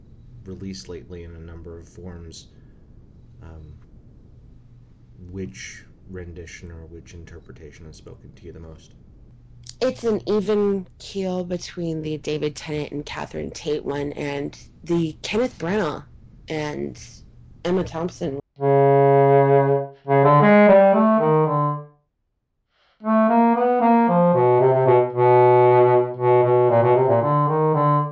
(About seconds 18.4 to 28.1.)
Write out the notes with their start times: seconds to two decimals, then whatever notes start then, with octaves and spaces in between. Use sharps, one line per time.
18.59 C#3
20.07 C#3
20.24 D3
20.42 G#3
20.68 G3
20.94 A3
21.19 D#3
21.46 D3
23.03 A3
23.29 A#3
23.55 B3
23.81 A#3
24.08 F3
24.34 B2
24.60 C3
24.73 C3
24.86 B2
25.13 B2
26.17 B2
26.43 B2
26.69 A#2
26.83 B2
26.95 C3
27.08 A#2
27.22 D3
27.48 D#3
27.74 D3